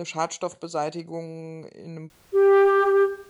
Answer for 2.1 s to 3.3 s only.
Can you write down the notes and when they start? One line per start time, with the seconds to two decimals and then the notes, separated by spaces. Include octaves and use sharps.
2.34 G4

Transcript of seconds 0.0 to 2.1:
Schadstoffbeseitigung in einem